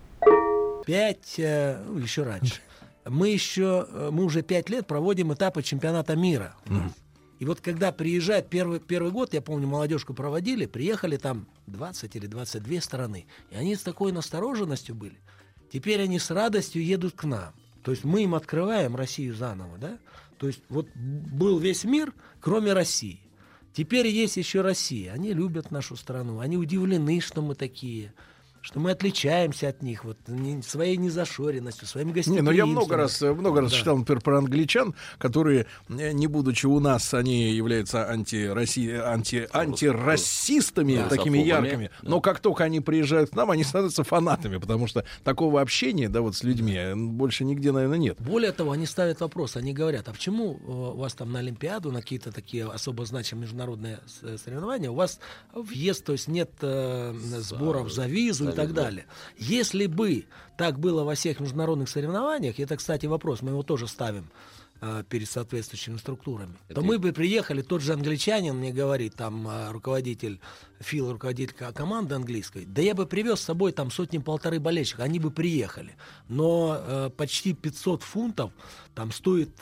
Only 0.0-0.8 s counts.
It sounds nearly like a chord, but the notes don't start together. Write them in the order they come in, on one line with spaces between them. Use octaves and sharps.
F5 G#4 E4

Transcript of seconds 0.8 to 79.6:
Пять, э, ну, еще раньше. Мы еще, э, мы уже пять лет проводим этапы чемпионата мира. И вот когда приезжает первый, первый год, я помню, молодежку проводили, приехали там 20 или 22 страны. И они с такой настороженностью были. Теперь они с радостью едут к нам. То есть мы им открываем Россию заново, да? То есть вот был весь мир, кроме России. Теперь есть еще Россия. Они любят нашу страну. Они удивлены, что мы такие. Что мы отличаемся от них вот, не- своей незашоренностью, своим Не, гостеприимством. ну я много раз, много раз Да. читал, например, про англичан, которые, э, не будучи у нас, они являются антироси... анти... антирасистами, Да, такими яркими. да. Но как только они приезжают к нам, они становятся фанатами, потому что такого общения, да, вот с людьми больше нигде, наверное, нет. Более того, они ставят вопрос, они говорят, а почему э, у вас там на Олимпиаду, на какие-то такие особо значимые международные э, соревнования, у вас въезд, то есть нет э, сборов за визу и за так далее. Если бы так было во всех международных соревнованиях, это, кстати, вопрос, мы его тоже ставим э, перед соответствующими структурами, то Это- мы бы приехали, тот же англичанин мне говорит, там э, руководитель, Фил, руководитель ко- команды английской, да я бы привез с собой там сотни-полторы болельщиков, они бы приехали. Но э, почти 500 фунтов там стоит,